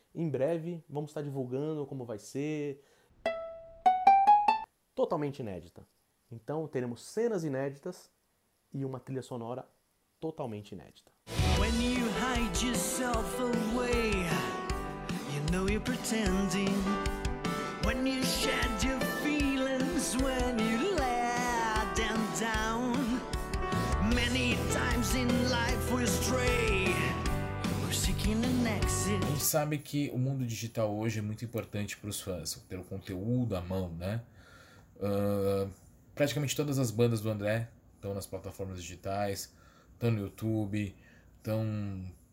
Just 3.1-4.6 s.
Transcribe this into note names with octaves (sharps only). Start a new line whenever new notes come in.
E5
F#5
G5
G#5
A5